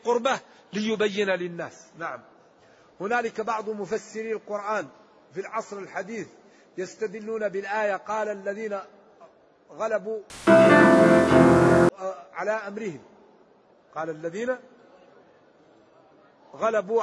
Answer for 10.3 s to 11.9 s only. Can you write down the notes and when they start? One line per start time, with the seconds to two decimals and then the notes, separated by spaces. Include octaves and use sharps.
10.47 C2 E4
10.64 C3 F3 A3
10.70 D4
10.80 C2 E4
10.97 C3 F3 A3
11.14 F1
11.31 E2 C3 F3 A3
11.47 F1
11.65 C3 F3 A3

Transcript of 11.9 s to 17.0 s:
آه، على أمرهم. قال الذين غلبوا